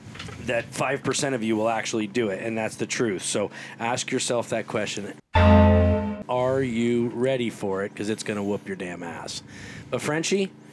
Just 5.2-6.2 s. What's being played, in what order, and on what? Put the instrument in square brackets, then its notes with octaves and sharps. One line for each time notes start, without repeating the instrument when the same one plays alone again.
[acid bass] F2 [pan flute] G#3 [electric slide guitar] A4 D#5 A5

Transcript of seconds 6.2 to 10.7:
Are you ready for it? Because it's going to whoop your damn ass. But frenchie